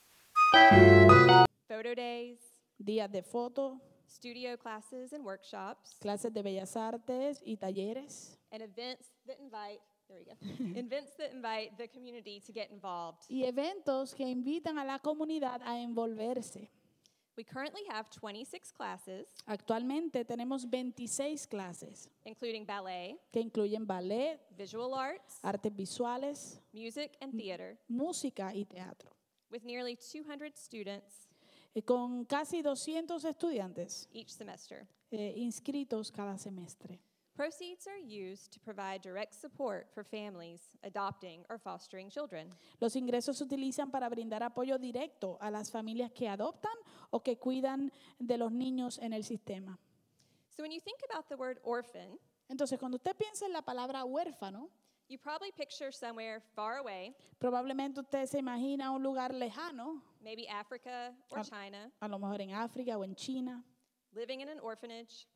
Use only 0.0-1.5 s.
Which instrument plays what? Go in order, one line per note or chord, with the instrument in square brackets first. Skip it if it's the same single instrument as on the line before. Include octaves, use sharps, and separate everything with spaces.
[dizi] D#6
[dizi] E4 [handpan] C#5 [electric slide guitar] G5
[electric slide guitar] G2 [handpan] A3 F4 F#4 [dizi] E5
[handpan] C3 [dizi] B4 [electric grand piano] D#6
[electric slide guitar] F#5 [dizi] A#5